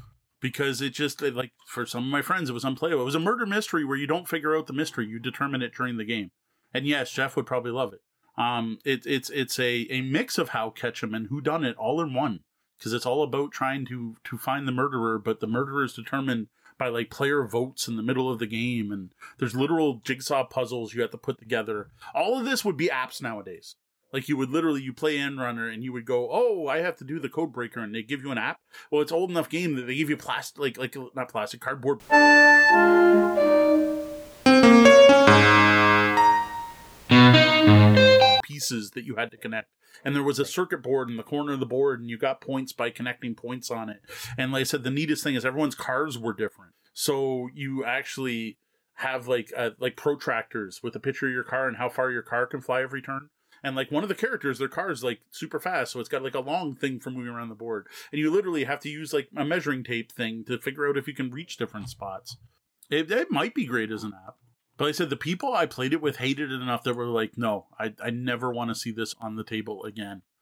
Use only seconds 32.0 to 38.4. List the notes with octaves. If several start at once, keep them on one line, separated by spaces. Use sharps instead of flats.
D4 A5
G#3 F4
D#4 D5
C4
A#3
C#5
C#4
G#2
A#5
B2
D#4
G#2
C5
G5